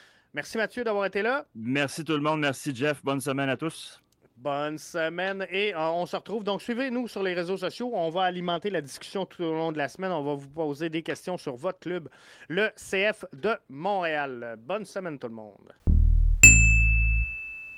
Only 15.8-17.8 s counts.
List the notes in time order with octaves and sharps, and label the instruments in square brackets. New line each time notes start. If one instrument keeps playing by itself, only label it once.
[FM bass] D#1
[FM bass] A1 [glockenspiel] E7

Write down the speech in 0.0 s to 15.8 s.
Merci Mathieu d'avoir été là. Merci tout le monde. Merci Jeff. Bonne semaine à tous. Bonne semaine et euh, on se retrouve. Donc, suivez-nous sur les réseaux sociaux. On va alimenter la discussion tout au long de la semaine. On va vous poser des questions sur votre club, le CF de Montréal. Bonne semaine, tout le monde.